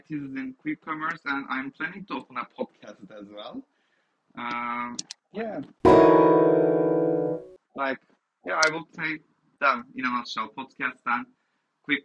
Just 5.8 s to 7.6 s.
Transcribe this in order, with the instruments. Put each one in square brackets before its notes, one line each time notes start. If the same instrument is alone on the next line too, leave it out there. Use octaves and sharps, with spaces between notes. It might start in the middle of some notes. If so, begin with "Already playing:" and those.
[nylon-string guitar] D3 B3 [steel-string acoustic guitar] E3 D#4 A#4 [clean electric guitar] E4 [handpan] F#4 C#5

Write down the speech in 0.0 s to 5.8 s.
thesis in quick commerce, and I'm planning to open a podcast as well. Um, yeah,